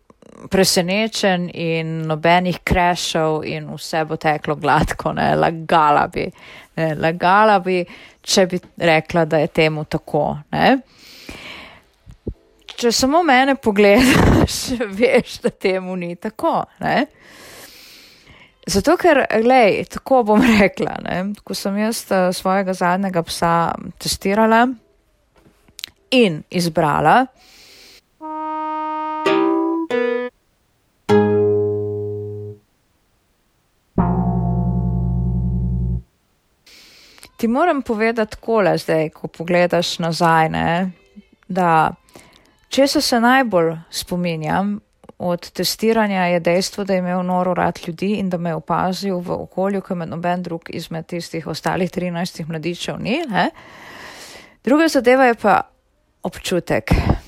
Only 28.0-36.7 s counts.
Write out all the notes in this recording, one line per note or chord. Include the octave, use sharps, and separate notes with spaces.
D#4
E4 G4 C#5 D#5
B3 A#4
G#2 G#4
B1 F3 F#3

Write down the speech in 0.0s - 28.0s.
presenečen in nobenih krešov in vse bo teklo gladko, ne, lagala bi, ne, lagala bi, če bi rekla, da je temu tako, ne. Če samo mene pogledaš, veš, da temu ni tako, ne. Zato, ker, glej, tako bom rekla, ne, ko sem jaz uh, svojega zadnjega psa testirala in izbrala,